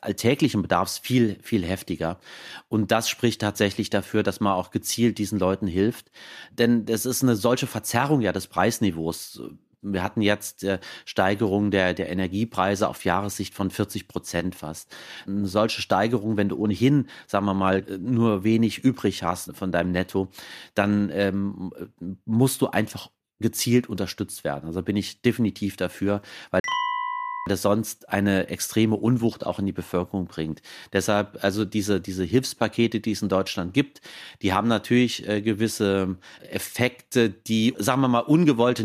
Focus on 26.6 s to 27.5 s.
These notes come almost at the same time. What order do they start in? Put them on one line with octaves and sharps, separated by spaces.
B6 C6 B5